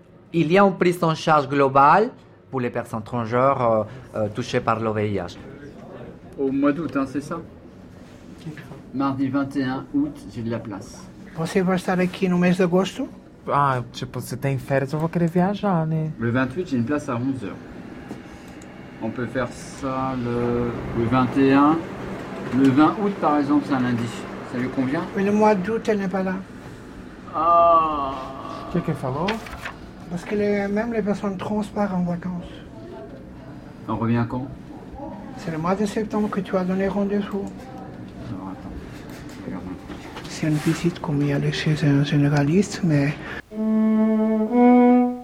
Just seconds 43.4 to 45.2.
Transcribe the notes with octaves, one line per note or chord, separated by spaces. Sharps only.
A3
B3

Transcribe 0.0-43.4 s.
il y a une prise en charge globale pour les personnes transgenres euh, euh, touchées par le VIH. Au mois d'août, hein, c'est ça? Mardi 21 août, j'ai de la place. Você vai estar aqui no mês de agosto? Ah, tipo, se tem férias, eu vou querer viajar, né? Le 28, j'ai une place à 11h. On peut faire ça le, le 21. Le 20 août, par exemple, c'est un lundi. Ça lui convient? Mais le mois d'août, elle n'est pas là. Ah O que que falou? Parce que les- même les personnes trans partent en vacances. On revient quand? C'est le mois de septembre que tu as donné rendez-vous. C'est une visite comme il y a chez un généraliste, mais